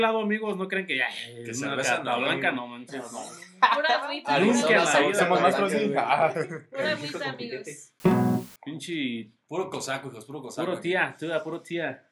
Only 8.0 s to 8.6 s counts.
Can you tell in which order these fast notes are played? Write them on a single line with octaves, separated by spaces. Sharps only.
F#3 G#2 B2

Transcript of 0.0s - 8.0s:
helado, amigos. No creen que ya Que cerveza blanca, no manches. no. Pura agüita. Nunca Somos más. Pura agüita, amigos.